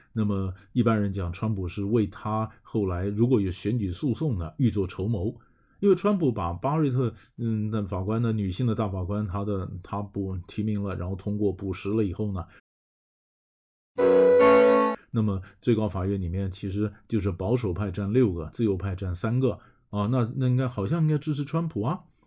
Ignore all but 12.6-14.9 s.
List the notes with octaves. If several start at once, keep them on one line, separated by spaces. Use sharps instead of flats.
F#2 B4
A3 C#4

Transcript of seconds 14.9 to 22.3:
那么最高法院里面其实就是保守派占六个，自由派占三个啊，那那应该好像应该支持川普啊，